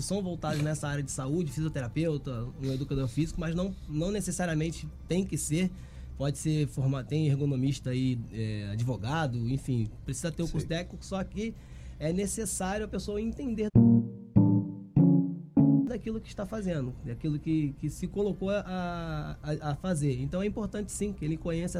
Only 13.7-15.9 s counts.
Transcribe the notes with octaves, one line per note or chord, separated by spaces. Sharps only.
A#2 G3 A#3
A2 E3 G3 D4
D3 F3 C#4
D3 A3 C#4